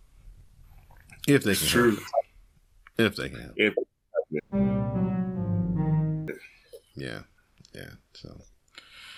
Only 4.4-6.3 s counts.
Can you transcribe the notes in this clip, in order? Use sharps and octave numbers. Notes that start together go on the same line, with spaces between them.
C2 A#2 G3
F#3
G#1 G2 F3
D#3